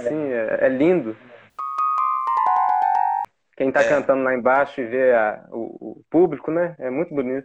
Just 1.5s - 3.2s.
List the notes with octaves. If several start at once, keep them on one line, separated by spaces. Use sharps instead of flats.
C#6 D#6
C#6 D#6
C6 D6
A#5 C6
A5 B5
F#5 G#5
G5 A5
F#5 G#5
G5 A5
G#5 A#5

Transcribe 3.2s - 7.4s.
Quem está é. cantando lá embaixo e vê a, o, o, público, né? É muito bonito.